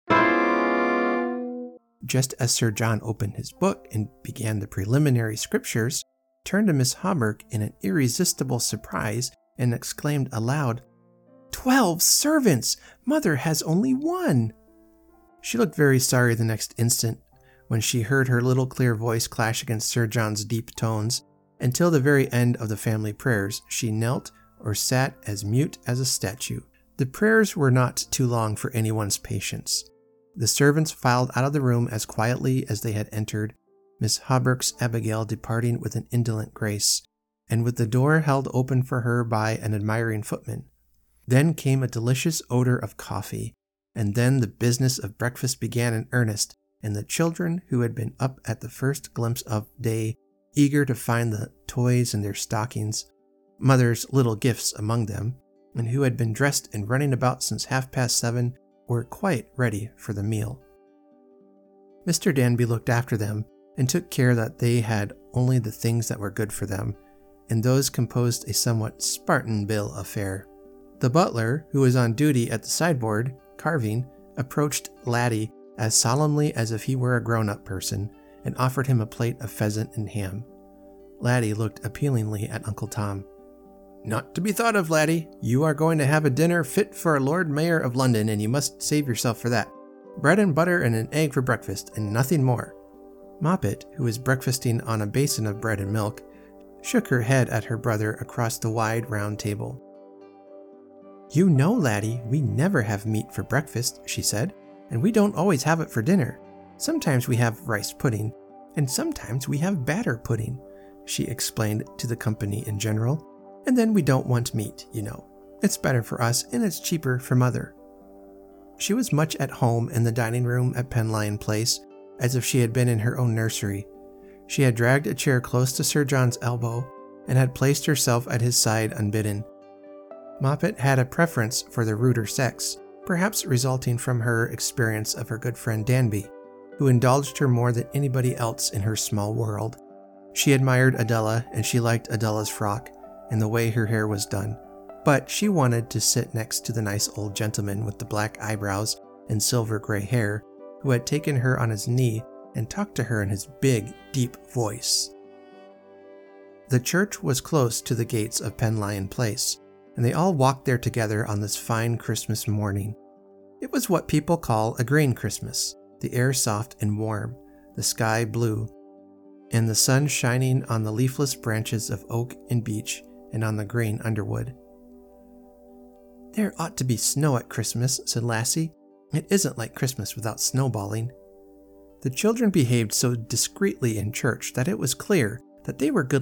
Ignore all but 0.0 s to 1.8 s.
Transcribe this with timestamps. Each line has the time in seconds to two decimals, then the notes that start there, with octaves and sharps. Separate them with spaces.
0.10 G#3 B3 C#4 E4 F4 C5 D6